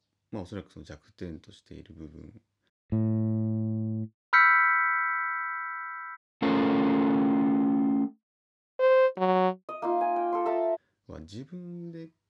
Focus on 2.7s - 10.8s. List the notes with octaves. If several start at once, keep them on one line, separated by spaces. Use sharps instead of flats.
A2
B5 E6 F6 G6 B6 C#7
A3 C#4 F4 A4 A#4
C5
F#3
D#5
A#3 D#4 F4
G#5
G5
A4 C6
A4 E5 A5 A#5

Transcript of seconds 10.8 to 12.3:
は自分で